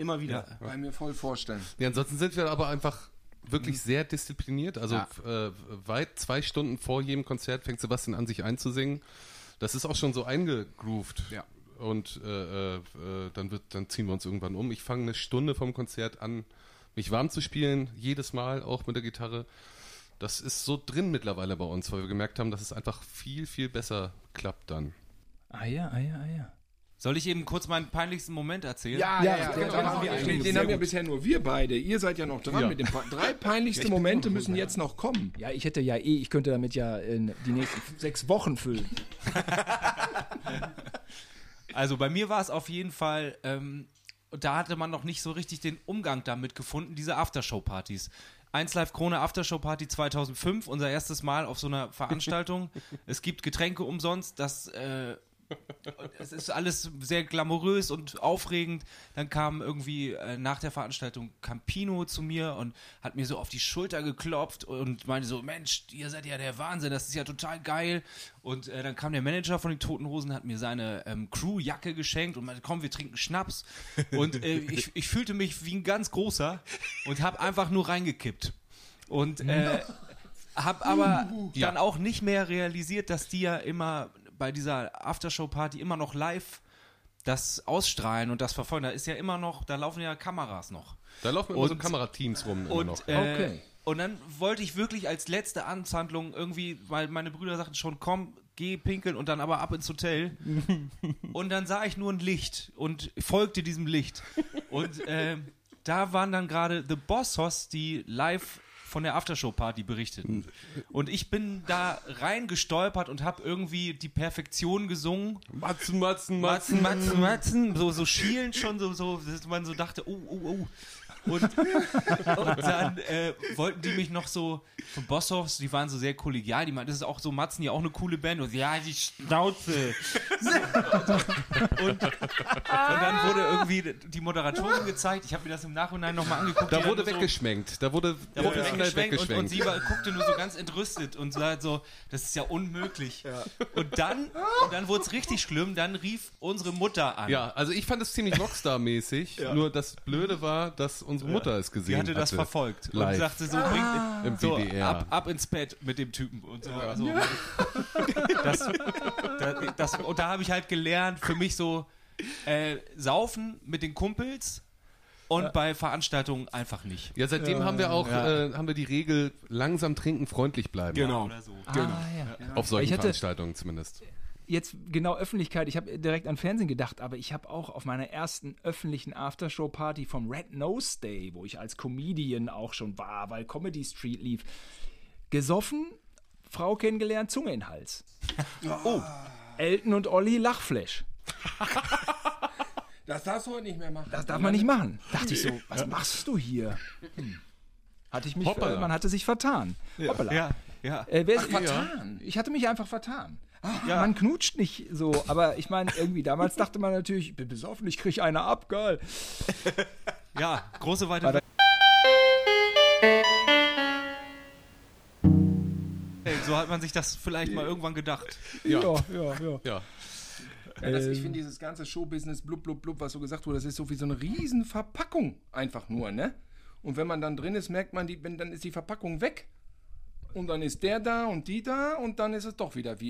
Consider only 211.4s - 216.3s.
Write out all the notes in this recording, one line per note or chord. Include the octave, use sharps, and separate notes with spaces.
G5
G5
C5
G#4
D5
A3
B5
D4
C#4
F#2 D#3